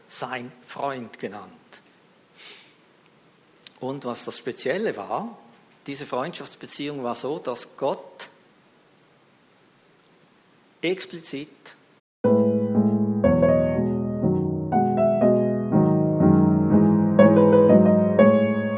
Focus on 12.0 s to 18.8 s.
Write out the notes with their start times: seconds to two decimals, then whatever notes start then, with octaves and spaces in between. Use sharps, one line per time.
12.24 A2 G#3 B4
12.74 A2 G#3
13.23 E2 B2 F#3 C#5
13.42 C#5
13.48 D#5
13.73 B2 G#3
14.22 F#2 D#3 F#3
14.72 B2 G#3 F#5
14.97 E5
15.21 B2 G#3 D#5
15.71 G#2 D#3 F#3
16.20 F#2 D#3 G#3
16.70 G#2 E3 G#3
17.19 G#2 C#5
17.22 E3 G#3
17.36 B4
17.52 B4
17.69 G#2 F#3 D#5
17.85 D#5
18.18 A2 G#3 C#5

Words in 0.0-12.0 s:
sein Freund genannt. Und was das Spezielle war, diese Freundschaftsbeziehung war so, dass Gott explizit